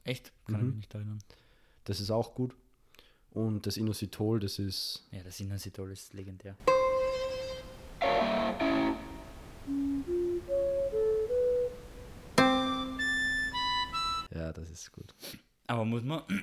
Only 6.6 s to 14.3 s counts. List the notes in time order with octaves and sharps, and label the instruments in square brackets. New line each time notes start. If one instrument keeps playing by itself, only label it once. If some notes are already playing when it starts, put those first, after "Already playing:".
[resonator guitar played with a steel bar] C5
[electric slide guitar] D4 F#4 A#4 C#5 E5 F5
G2 A#3 E5
C#4 E4 E5
[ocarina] C#4
F4
C#5
A4
B4
[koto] C4 [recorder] D6
[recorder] A6
B5
E6